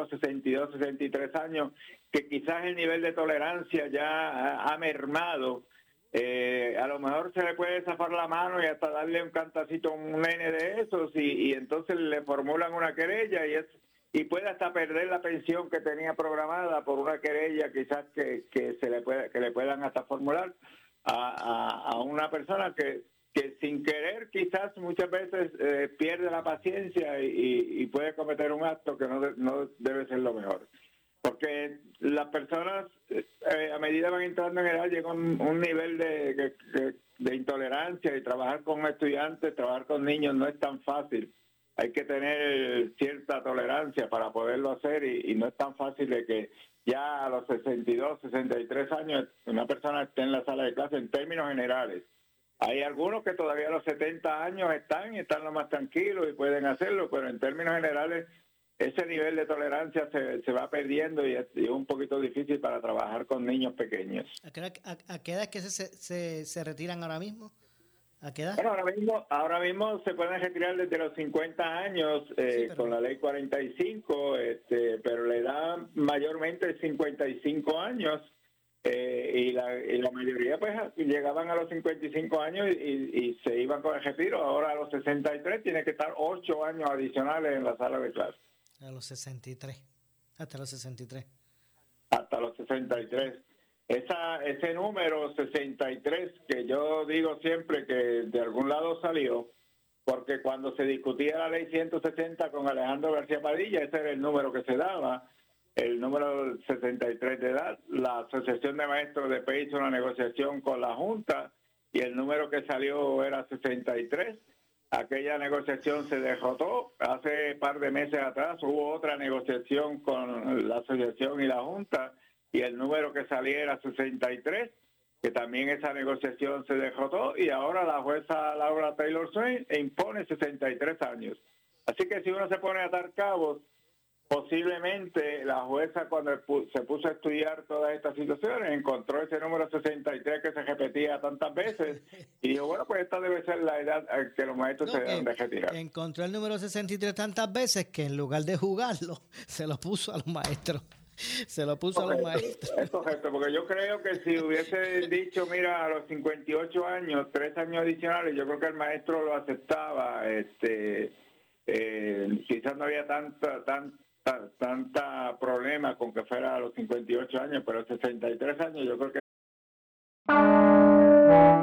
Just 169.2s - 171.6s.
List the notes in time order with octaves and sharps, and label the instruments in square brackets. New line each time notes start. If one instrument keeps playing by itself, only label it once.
[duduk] G#3 [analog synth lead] D4
[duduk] E3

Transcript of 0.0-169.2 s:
los 62, 63 años, que quizás el nivel de tolerancia ya ha mermado, eh, a lo mejor se le puede zafar la mano y hasta darle un cantacito a un nene de esos y, entonces le formulan una querella y es y puede hasta perder la pensión que tenía programada por una querella quizás que, que se le puede, que le puedan hasta formular a, a- una persona que, que sin querer quizás muchas veces eh, pierde la paciencia y, y- puede cometer un acto que no, no debe ser lo mejor porque las personas eh, a medida van entrando en edad llega un, un nivel de, de- intolerancia y trabajar con estudiantes, trabajar con niños no es tan fácil. hay que tener cierta tolerancia para poderlo hacer y, y no es tan fácil de que ya a los 62, 63 años una persona esté en la sala de clase en términos generales. Hay algunos que todavía a los 70 años están y están lo más tranquilos y pueden hacerlo, pero en términos generales ese nivel de tolerancia se, se va perdiendo y es, y es un poquito difícil para trabajar con niños pequeños. ¿A qué edad, a- a qué edad es que se, se, se retiran ahora mismo? ¿A qué edad? Bueno, ahora mismo, ahora mismo se pueden retirar desde los 50 años eh, con la ley 45, este, pero la edad mayormente es 55 años eh, y, la, y la mayoría pues llegaban a los 55 años y, y- y se iban con el retiro. Ahora a los 63 tiene que estar 8 años adicionales en la sala de clase. A los 63. Hasta los 63. hasta los 63. Esa, ese número 63 que yo digo siempre que de algún lado salió, porque cuando se discutía la ley 160 con Alejandro García Padilla, ese era el número que se daba, el número 63 de edad. La Asociación de Maestros de PE hizo una negociación con la Junta y el número que salió era 63. Aquella negociación se derrotó. Hace par de meses atrás hubo otra negociación con la asociación y la Junta y el número que salía era 63, que también esa negociación se derrotó y ahora la jueza Laura Taylor Swain impone 63 años. Así que si uno se pone a atar cabos, posiblemente la jueza cuando se puso a estudiar todas estas situaciones encontró ese número 63 que se repetía tantas veces y dijo, bueno, pues esta debe ser la edad a que los maestros se deben de retirar. Encontró el número 63 tantas veces que en lugar de jugarlo, se lo puso a los maestros. Se lo puso a los maestros. Es correcto, porque yo creo que si hubiese dicho, mira, a los 58 años, tres años adicionales, yo creo que el maestro lo aceptaba. Este, eh, quizás no había tanta, tanta, tanta problema con que fuera a los 58 años, pero 63 años yo creo que